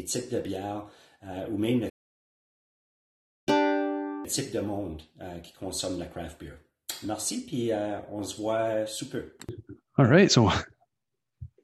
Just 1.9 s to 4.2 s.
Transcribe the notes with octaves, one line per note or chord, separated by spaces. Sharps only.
D4 G4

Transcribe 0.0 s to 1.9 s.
types de bières euh, ou même le